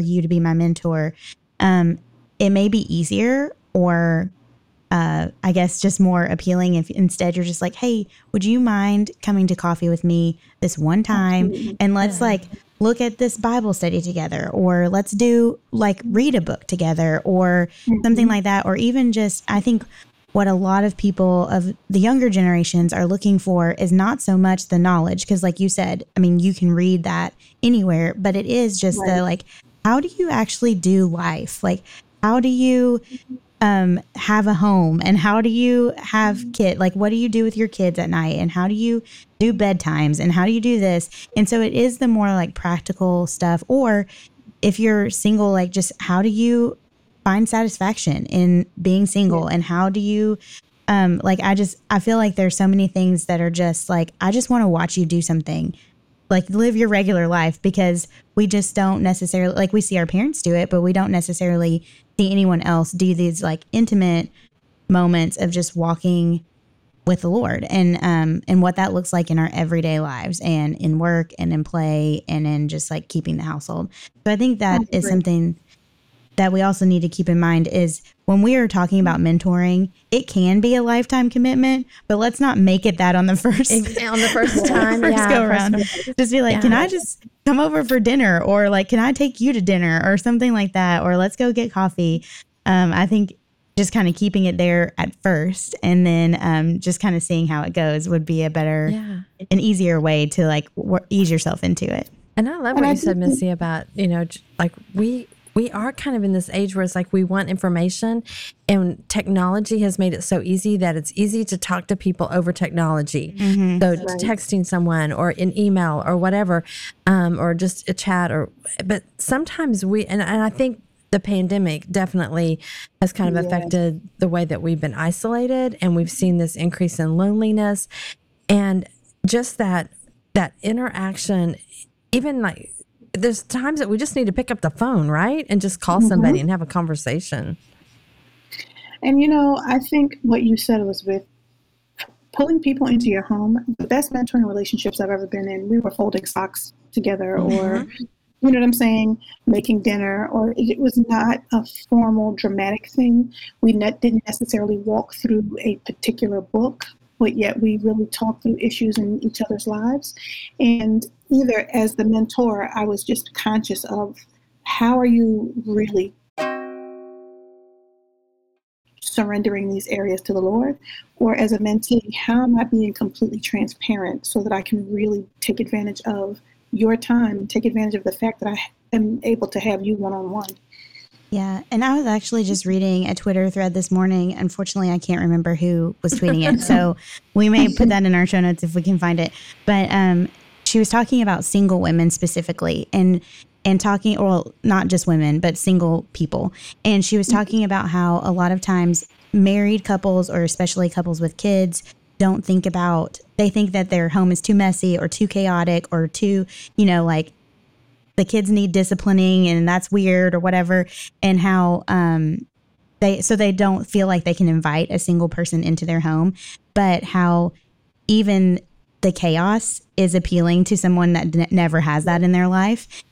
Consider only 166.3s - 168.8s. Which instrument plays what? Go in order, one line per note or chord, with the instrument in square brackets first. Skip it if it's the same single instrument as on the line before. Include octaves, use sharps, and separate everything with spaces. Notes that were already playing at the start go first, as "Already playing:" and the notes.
[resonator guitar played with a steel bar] C4 F#4 D#5 G5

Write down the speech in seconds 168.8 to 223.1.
surrendering these areas to the Lord, or as a mentee, how am I being completely transparent so that I can really take advantage of your time and take advantage of the fact that I am able to have you one on one. Yeah, and I was actually just reading a Twitter thread this morning. Unfortunately, I can't remember who was tweeting it, so we may put that in our show notes if we can find it. But um, she was talking about single women specifically, and and talking, well, not just women, but single people. And she was mm-hmm. talking about how a lot of times married couples, or especially couples with kids, don't think about, they think that their home is too messy or too chaotic or too, you know, like the kids need disciplining and that's weird or whatever. And how, um, they, so they don't feel like they can invite a single person into their home, but how even the chaos is appealing to someone that n- never has that in their life.